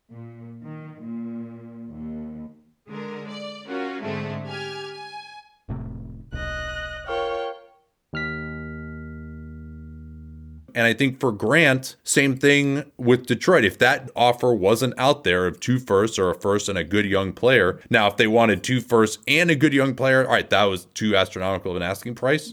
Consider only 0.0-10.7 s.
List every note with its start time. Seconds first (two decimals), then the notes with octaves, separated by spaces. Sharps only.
0.11 A#2
0.64 D#3
1.01 A#2
1.89 D#2
2.88 D3 G#3 A#4
3.29 D5
3.67 C#4 F4 F#4 A#4
4.02 G#2 D3 G#3 A3 C4 D4
4.46 G4 G#5 F6 G#6
4.90 G#5
5.69 E1 A2 C3
6.32 D#1 B1 D#5 F#6
7.07 F4 A#4 C#5 G5 C#6 F6
8.13 D#2 F6 B6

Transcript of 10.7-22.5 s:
And I think for Grant, same thing with Detroit. If that offer wasn't out there of two firsts or a first and a good young player, now if they wanted two firsts and a good young player, all right, that was too astronomical of an asking price.